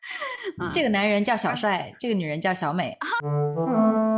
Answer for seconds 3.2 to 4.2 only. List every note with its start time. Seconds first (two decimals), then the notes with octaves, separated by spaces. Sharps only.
3.21 D3
3.56 E3
3.66 C4
3.74 A3
3.92 A3